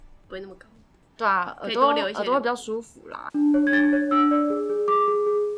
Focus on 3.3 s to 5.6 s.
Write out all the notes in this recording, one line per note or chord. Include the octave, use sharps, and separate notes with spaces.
D4
C#5
G#6
D4 A6
C#5
D4 E6
D5
G#4
G#4
G#4 D6
G#4
G#4